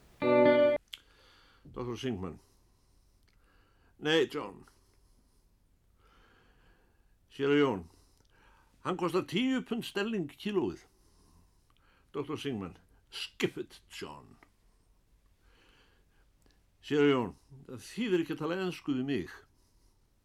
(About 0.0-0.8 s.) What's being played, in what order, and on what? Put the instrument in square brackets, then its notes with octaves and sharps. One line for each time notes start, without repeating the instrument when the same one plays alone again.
[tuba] B2 [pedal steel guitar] D4
[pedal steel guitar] D4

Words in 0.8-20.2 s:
Dr. Singman. Nei, John. Sér að Jón. Hann kostar tíu pund stelling kílóið. Dr. Singman, skip it, John. Sér Jón, það þýðir ekki að tala ennsku við mig.